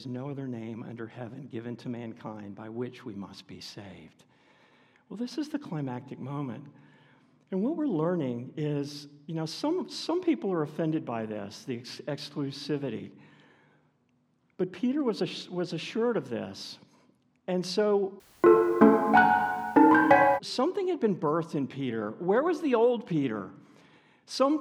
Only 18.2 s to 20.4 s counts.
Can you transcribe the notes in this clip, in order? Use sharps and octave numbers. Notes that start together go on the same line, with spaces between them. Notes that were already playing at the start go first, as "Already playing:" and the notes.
F4 A4
A3 C#4 A4 C6
F#5 G#5 A#5 F#6
C#4 D#4 A#4 A5
B5 C6 G6
C#5 F#5 G#5 G#6 B6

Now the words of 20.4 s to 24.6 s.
something had been birthed in Peter. Where was the old Peter? Some